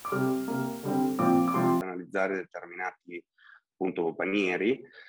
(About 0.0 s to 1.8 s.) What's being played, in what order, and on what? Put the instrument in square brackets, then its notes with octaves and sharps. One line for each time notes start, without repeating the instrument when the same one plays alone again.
[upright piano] D6
C3 G3 C4 F6
C3 A#3
D3 G3 C4
A#2 F3 C4 D6
D6
C3 F3 C4 C6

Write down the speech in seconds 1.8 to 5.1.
analizzare determinati appunto panieri,